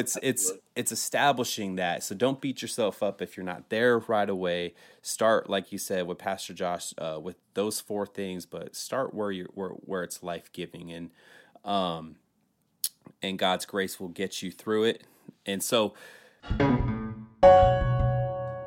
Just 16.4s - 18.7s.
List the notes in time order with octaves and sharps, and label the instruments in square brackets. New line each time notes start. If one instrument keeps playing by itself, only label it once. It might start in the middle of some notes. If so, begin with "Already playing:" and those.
[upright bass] A2
C#3
B2
B2
A2
[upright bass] F#2 [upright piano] C#5 F#5
[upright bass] B2
B2
B2